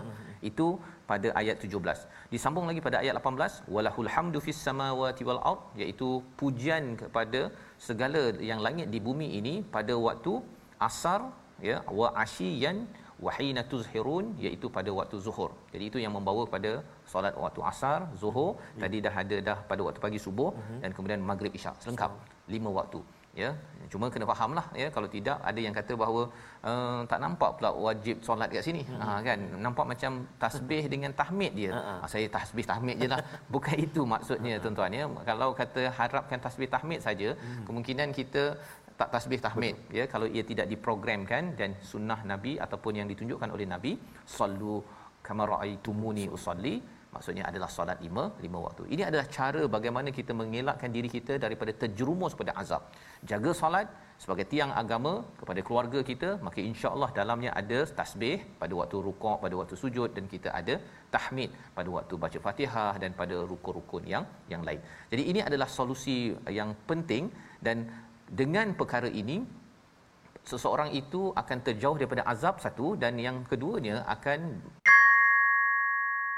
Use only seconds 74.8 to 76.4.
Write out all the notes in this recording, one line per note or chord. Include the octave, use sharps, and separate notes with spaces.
C#6 G#6 A#6 C7